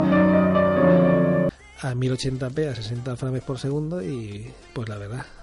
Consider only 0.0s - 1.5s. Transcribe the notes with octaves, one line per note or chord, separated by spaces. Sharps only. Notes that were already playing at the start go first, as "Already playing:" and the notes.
Already playing: F#2 D#3 F#3 D#5
D5
D#5
D5
F2 D3 F3 C#5
D5
D5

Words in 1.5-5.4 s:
a 1080p a 60 frames por segundo y pues la verdad,